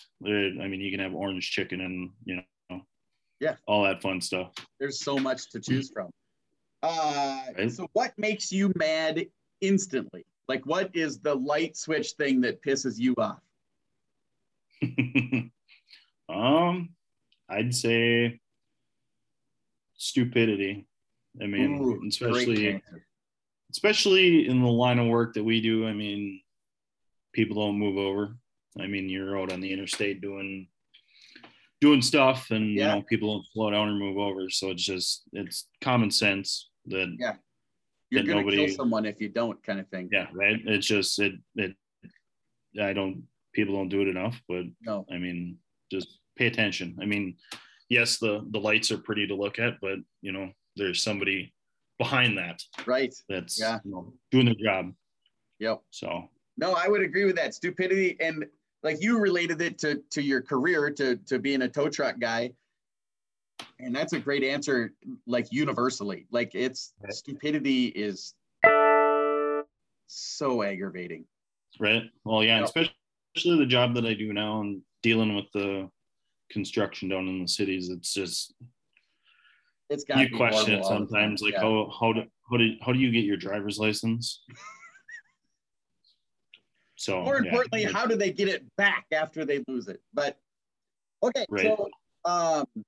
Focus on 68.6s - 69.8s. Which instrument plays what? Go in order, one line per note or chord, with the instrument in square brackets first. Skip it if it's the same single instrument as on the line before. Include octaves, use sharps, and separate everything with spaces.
[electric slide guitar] D4 A4 E5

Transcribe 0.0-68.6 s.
I mean, you can have orange chicken and you know, Yeah. all that fun stuff. There's so much to choose from. Uh, Right. So, what makes you mad instantly? Like, what is the light switch thing that pisses you off? um, I'd say stupidity. I mean, Ooh, especially especially in the line of work that we do. I mean, people don't move over. I mean, you're out on the interstate doing doing stuff, and Yeah. you know, people don't slow down or move over. So it's just it's common sense that Yeah. You're that gonna nobody- kill someone if you don't, kind of thing. yeah, right. It's just it it. I don't. People don't do it enough, but No. I mean, just pay attention. I mean, yes, the the lights are pretty to look at, but you know, there's somebody behind that Right. that's Yeah. you know, doing their job. Yep. So No, I would agree with that. Stupidity and like you related it to to your career to to being a tow truck guy. And that's a great answer, like universally. Like it's stupidity is